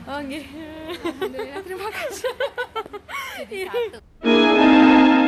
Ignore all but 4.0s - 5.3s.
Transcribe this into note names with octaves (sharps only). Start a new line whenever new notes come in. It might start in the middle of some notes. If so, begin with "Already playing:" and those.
A#3 D4 E4 G#4 D5 G#5
A#3 C4 D#4 F5 G#5 A5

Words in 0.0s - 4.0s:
Oh, nggih. Alhamdulillah terima kasih. Jadi satu.